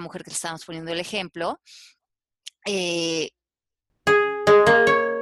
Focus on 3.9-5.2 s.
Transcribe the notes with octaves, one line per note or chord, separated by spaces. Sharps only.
G#4
G#3
A#3
C#5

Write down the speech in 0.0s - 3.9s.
mujer que le estamos poniendo el ejemplo, eh,